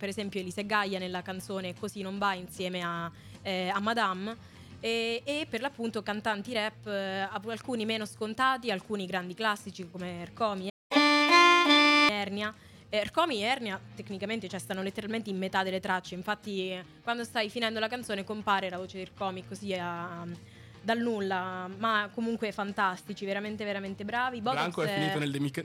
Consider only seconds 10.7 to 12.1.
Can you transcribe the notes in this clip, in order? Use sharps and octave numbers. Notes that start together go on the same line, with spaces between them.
D4
F4
D4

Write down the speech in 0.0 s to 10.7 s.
per esempio Elise Gaia nella canzone Così non va insieme a, eh, a Madame e, e per l'appunto cantanti rap eh, alcuni meno scontati alcuni grandi classici come Ercomi,